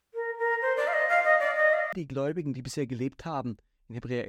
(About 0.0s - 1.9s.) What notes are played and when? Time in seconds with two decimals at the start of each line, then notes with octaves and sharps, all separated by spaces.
0.14 A#4
0.38 A#4
0.62 C5
0.77 D5
0.87 F5
0.93 D#5
1.09 F5
1.25 D#5
1.40 D5
1.56 D#5
1.73 F5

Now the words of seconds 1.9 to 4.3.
die Gläubigen, die bisher gelebt haben, in Hebräer